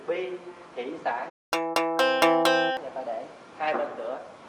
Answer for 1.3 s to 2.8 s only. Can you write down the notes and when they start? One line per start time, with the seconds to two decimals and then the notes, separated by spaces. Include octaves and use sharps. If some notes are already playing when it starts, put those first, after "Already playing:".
1.53 E3
1.76 E3
1.99 C4
2.22 E3
2.45 C4